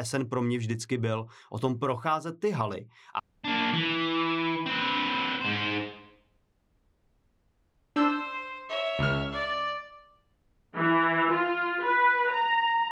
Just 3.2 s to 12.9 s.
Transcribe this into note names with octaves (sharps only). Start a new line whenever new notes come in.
A#3 D4
E3
C4 B4
G#2 C5
D4 C5 E6 G6
C#5 E5
C#2 F6
D5
E3
F4
B4
A#5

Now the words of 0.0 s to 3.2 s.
SN pro mě vždycky byl o tom procházet ty haly a